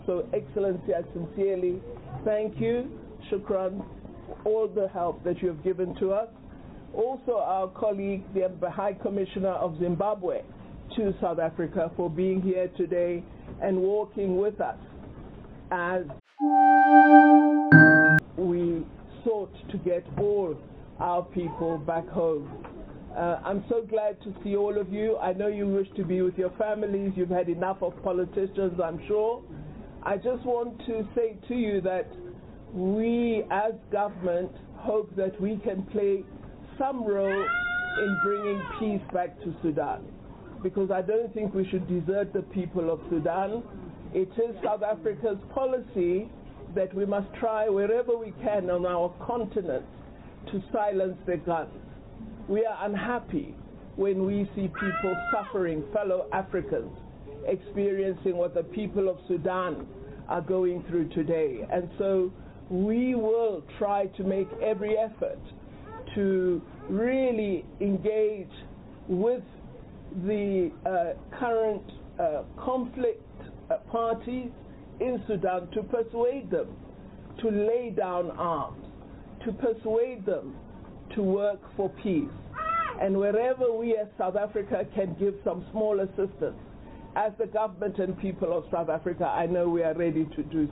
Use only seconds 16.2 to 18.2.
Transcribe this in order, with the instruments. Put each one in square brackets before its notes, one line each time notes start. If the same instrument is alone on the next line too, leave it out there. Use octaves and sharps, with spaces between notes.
[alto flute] D4 [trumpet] G5
[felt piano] D#3 [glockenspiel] G6